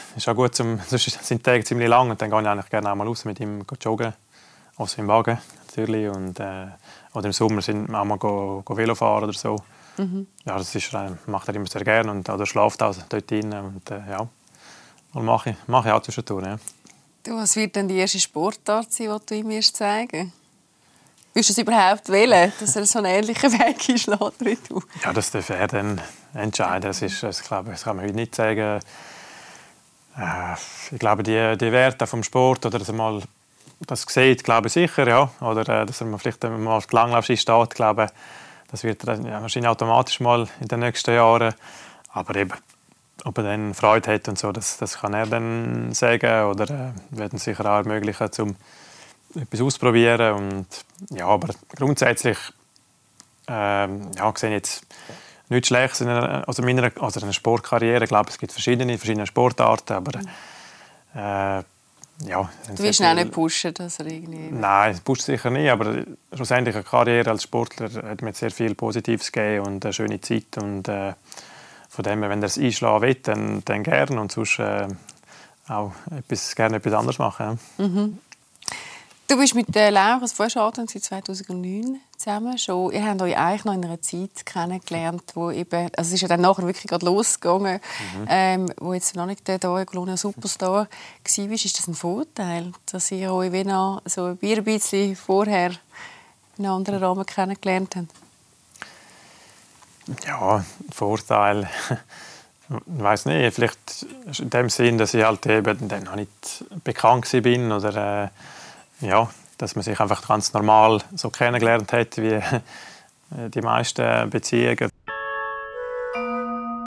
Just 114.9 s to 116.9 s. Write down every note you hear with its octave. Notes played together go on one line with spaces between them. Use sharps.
A4 C#5
B4
A#3 F5 D#6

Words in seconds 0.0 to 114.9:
ist auch gut, zum, sonst sind die Tage ziemlich lang und dann gehe ich eigentlich gerne auch mal raus mit ihm joggen, also im Wagen natürlich und äh, oder im Sommer sind wir auch mal go, go Velo fahren oder so. Mhm. Ja, das ist, äh, macht er immer sehr gerne und oder schläft auch dort drin und äh, ja, und mache ich, mache ich auch zwischendurch. Ja. Du, was wird denn die erste Sportart sein, die du ihm wirst zeigen Willst du es überhaupt wählen, dass er so einen ähnlichen Weg einschlägt wie du? Ja, das darf er dann entscheiden. Das, ist, das, glaube, das kann man heute nicht sagen. Äh, ich glaube, die, die Werte vom Sport oder dass er mal das sieht, glaube ich sicher, ja. Oder äh, dass er vielleicht mal auf die Langlaufski steht, glaube das wird er ja, wahrscheinlich automatisch mal in den nächsten Jahren. Aber eben, ob er dann Freude hat und so, das, das kann er dann sagen oder äh, werden sicher auch ermöglichen, zum etwas ausprobieren. Und, ja, aber grundsätzlich ähm, ja, sehe jetzt nichts Schlechtes in einer, also meiner, also in einer Sportkarriere. Ich glaube, es gibt verschiedene, verschiedene Sportarten, aber äh, ja. Du willst ihn auch nicht pushen, dass er irgendwie... Nein, pusht sicher nicht, aber schlussendlich eine Karriere als Sportler hat mir sehr viel Positives gegeben und eine schöne Zeit und äh, von dem wenn er es einschlagen will, dann, dann gerne und sonst äh, auch etwas, gerne etwas anderes machen. Mhm. Du bist mit der Laura Vorschaltung seit 2009 zusammen schon. Ihr habt euch eigentlich noch in einer Zeit kennengelernt, wo eben, also es ist ja dann nachher wirklich gerade losgegangen, mhm. ähm, wo jetzt noch nicht der Colonia Superstar war. Ist das ein Vorteil, dass ihr euch wie noch so ein bisschen vorher in einem anderen Rahmen kennengelernt habt? Ja, Vorteil. Ich weiß nicht, vielleicht in dem Sinn, dass ich halt eben dann noch nicht bekannt bin oder äh, ja, dass man sich einfach ganz normal so kennengelernt hat, wie äh, die meisten Beziehungen.